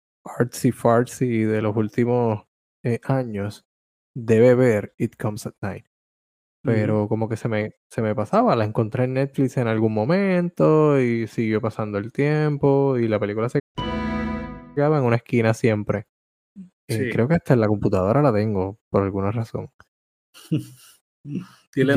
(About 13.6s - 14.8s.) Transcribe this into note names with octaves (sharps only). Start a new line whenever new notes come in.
G#1 D2 G#2 C3 B3 E4 B5